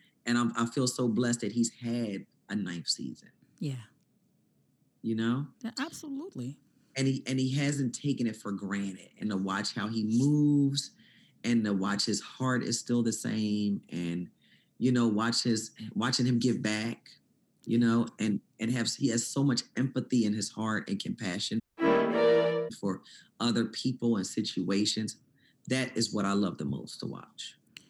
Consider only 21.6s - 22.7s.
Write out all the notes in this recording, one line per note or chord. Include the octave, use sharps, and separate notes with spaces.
D#3 G3 A3 A#3 C#4 E4
E3 A#4 D5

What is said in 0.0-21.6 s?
And I'm, I feel so blessed that he's had a ninth season, Yeah. you know? Yeah, Absolutely. and he and he hasn't taken it for granted and to watch how he moves and to watch his heart is still the same and you know watch his watching him give back you know, and and has he has so much empathy in his heart and compassion